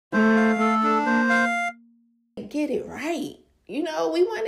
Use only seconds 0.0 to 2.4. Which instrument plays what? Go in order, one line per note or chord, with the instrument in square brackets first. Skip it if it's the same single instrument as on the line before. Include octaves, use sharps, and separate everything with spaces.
[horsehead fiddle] A3 [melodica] C5
[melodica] F5
[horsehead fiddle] A3 [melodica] A4
[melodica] D4
[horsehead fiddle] A#3 [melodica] C5
[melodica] F5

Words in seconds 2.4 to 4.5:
get it right you know, we want